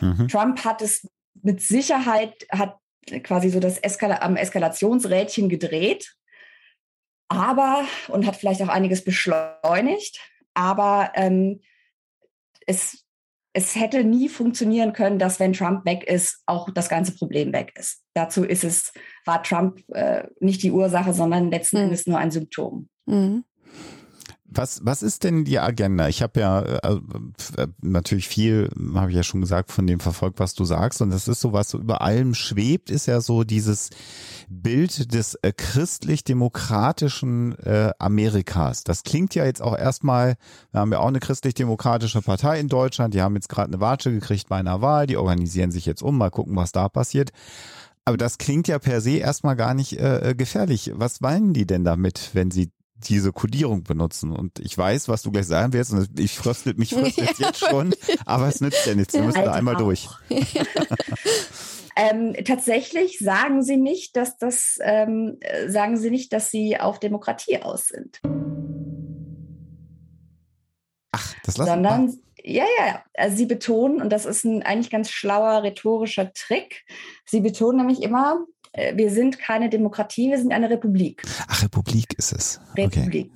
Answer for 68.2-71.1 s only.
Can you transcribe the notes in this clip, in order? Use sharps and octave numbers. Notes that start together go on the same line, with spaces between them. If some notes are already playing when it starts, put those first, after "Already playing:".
E1 D#3 C#4 D4